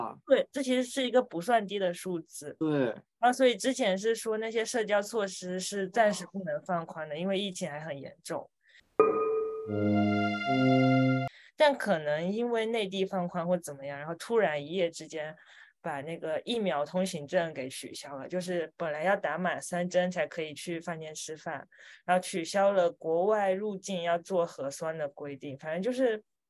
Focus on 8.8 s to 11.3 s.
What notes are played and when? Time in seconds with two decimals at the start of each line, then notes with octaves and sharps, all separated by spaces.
9.00 A4
9.67 G#2 F5
10.46 C3